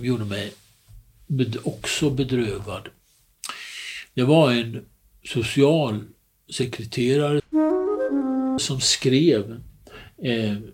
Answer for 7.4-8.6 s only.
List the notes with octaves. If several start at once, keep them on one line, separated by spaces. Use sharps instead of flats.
D#4
F#4
G#4
C5
C#4
C4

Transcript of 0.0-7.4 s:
gjorde mig också bedrövad. Det var en socialsekreterare